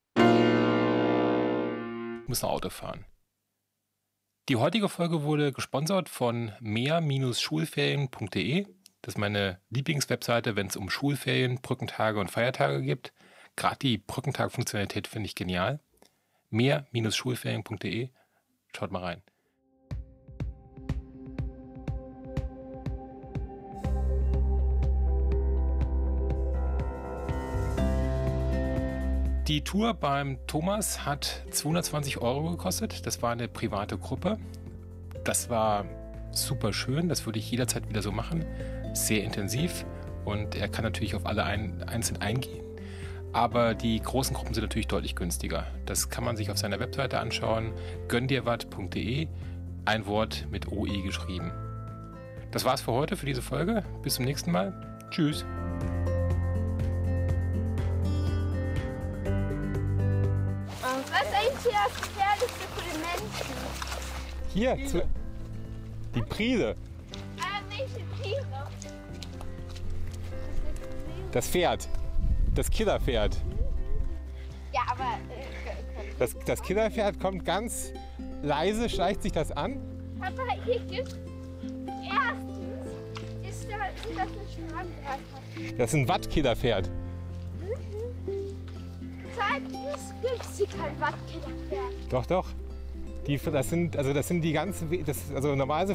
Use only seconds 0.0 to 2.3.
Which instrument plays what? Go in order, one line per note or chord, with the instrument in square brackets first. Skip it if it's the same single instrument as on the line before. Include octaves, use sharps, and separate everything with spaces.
[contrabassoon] B1 [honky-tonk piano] A#2 F4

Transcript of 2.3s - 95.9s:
muss noch Auto fahren. Die heutige Folge wurde gesponsert von mehr-schulferien.de. Das ist meine Lieblingswebseite, wenn es um Schulferien, Brückentage und Feiertage gibt. Gerade die Brückentag-Funktionalität finde ich genial. mehr-schulferien.de. Schaut mal rein. Die Tour beim Thomas hat 220 Euro gekostet. Das war eine private Gruppe. Das war super schön. Das würde ich jederzeit wieder so machen. Sehr intensiv. Und er kann natürlich auf alle ein, einzeln eingehen. Aber die großen Gruppen sind natürlich deutlich günstiger. Das kann man sich auf seiner Webseite anschauen. gönndirwat.de. Ein Wort mit OE geschrieben. Das war's für heute, für diese Folge. Bis zum nächsten Mal. Tschüss. Was ist eigentlich hier das Gefährlichste für den Menschen? Hier, zu, die Prise, Ah, welche Tiere? das Pferd, das Killerpferd. Ja, aber äh, Das, das Killerpferd kommt ganz leise, schleicht sich das an. Papa, hier gibt erstens ist da, sind das eine Strandgreifer. Das ist ein Wattkillerpferd. Zweitens gibt es hier kein Wattkillerpferd. Doch, doch. Die, das sind, also das sind die ganz, das, also normalerweise